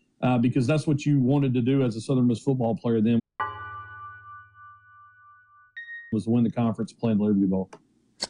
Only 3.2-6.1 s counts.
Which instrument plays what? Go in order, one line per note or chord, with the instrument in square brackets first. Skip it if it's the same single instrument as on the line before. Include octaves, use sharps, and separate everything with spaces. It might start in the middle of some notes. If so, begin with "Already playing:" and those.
[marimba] F2 G#2 [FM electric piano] D6 F#6
[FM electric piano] A#6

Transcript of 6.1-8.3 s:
was to win the conference, playing the Liberty Bowl.